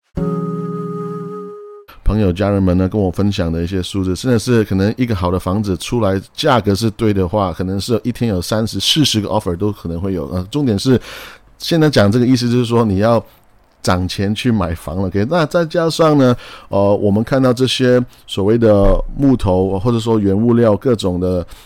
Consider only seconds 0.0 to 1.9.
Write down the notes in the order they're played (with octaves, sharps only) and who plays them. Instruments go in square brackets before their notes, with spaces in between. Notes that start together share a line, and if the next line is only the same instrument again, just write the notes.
[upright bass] C3 E3 [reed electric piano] F#3 C#4 [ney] G#4